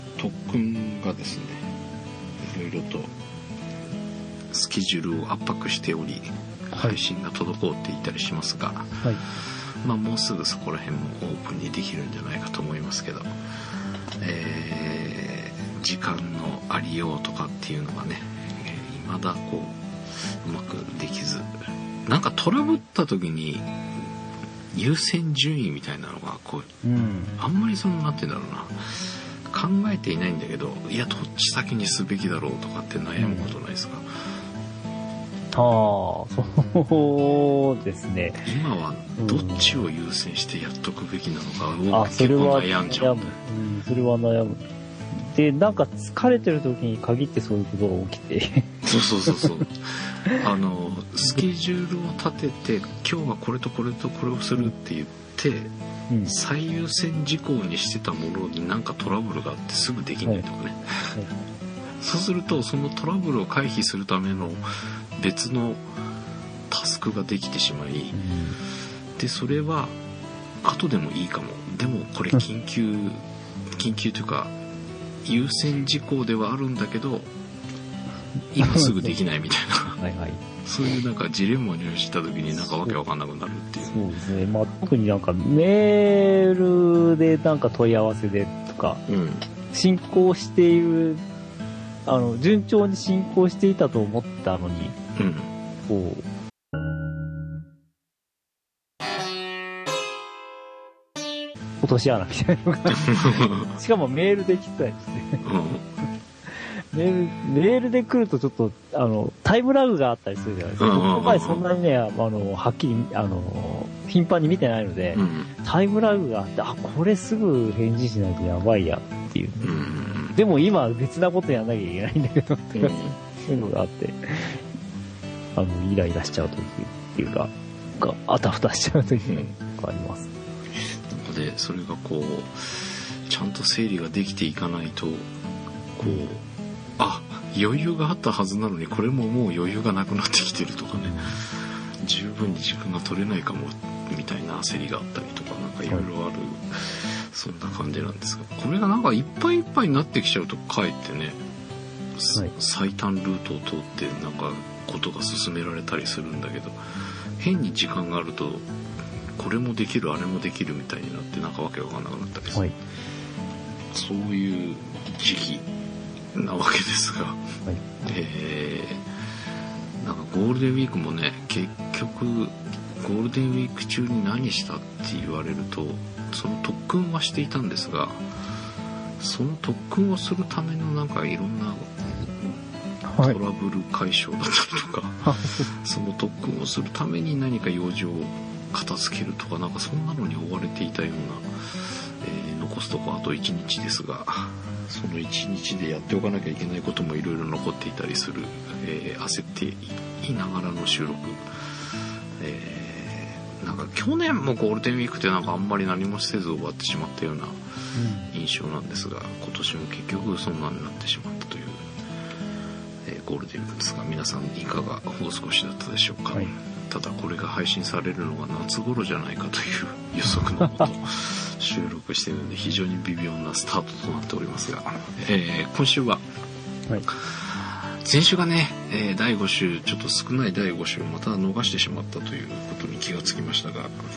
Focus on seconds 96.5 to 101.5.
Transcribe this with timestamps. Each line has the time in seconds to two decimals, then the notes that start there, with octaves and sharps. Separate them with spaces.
96.73 E2 D#3 E3 C#4 F6 F#6
99.00 G2 B2 E3
99.18 F#3
99.86 E4 G#4 C5
101.16 D4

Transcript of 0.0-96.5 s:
特訓がですねいろいろとスケジュールを圧迫しておりはい配信が滞っていたりしますが、はい。まあ、もうすぐそこら辺もオープンにできるんじゃないかと思いますけど、えー時間のありようとかっていうのがね、えー未だこう、うまくできず、なんかトラブった時に、優先順位みたいなのが、こう、うん。あんまりその、なんて言うんだろうな、考えていないんだけど、いや、どっち先にすべきだろうとかって悩むことないですか、ああ、そうですね。今はどっちを優先してやっとくべきなのかをあ、それ結構は悩んじゃうむ。うん、それは悩む。で、なんか疲れてる時に限ってそういうことが起きて。そうそうそうそうあのスケジュールを立てて今日はこれとこれとこれをするって言ってうん。最優先事項にしてたものになんかトラブルがあってすぐできないとかね、そうするとそのトラブルを回避するための別のタスクができてしまいでそれは後でもいいかも。でもこれ緊急緊急というか優先事項ではあるんだけど今すぐできないみたいな。はいはい。そういうなんかジレンマに落ちた時になんかわけわかんなくなるっていう。そうですね。まあ、特になんかメールでなんか問い合わせでとか、うん。進行している、あの、順調に進行していたと思ったのに、うん。こう、